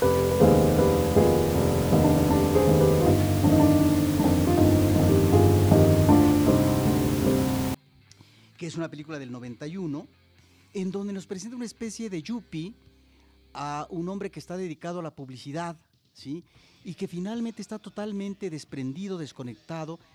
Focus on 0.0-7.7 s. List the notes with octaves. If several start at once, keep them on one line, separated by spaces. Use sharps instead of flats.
F1 G4 B4
B4
D#2 D#3 B3 G#4 C5
F1 G4 B4
D#2 D#3 B3 F4 G#4
F1
D#2 D#3 B3 D#4
D4
D#4
F1 D4
G#4 C5
D#2 D#3 B3
G4 B4
F4
G1 D#4
F2 D#3 D4
D#4
D4
G1 D#4
F2 D#3 D4
F4
G1 D#4
F2 D#3
D#4 G4
G1 F4 G#4
F2 D#3 D#4 G4
D2 D4 F4
C3 G3 C4 D#4
D2
C3 G3 C4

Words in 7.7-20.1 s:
que es una película del 91, en donde nos presenta una especie de yuppie a un hombre que está dedicado a la publicidad, ¿sí? Y que finalmente está totalmente desprendido, desconectado